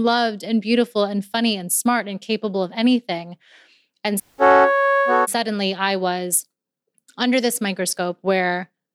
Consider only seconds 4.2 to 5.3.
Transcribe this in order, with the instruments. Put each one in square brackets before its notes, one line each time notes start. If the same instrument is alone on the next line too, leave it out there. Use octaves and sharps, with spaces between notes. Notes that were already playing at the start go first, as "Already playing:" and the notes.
[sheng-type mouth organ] C#4 F#4 A4 C#5
B3 F#4 A4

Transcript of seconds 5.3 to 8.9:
suddenly I was under this microscope where